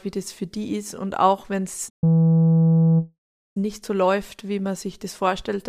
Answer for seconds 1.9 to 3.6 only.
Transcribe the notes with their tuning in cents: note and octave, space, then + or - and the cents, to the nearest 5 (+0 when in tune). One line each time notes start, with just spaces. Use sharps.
E3 -15